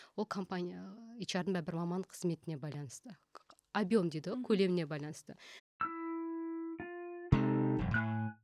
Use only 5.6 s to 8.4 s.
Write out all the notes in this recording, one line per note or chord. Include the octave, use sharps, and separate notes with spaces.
E4 E6
F4
C3 G#3 C4 D#4 G4 A4
E1 F#2
A2 G#5 F#6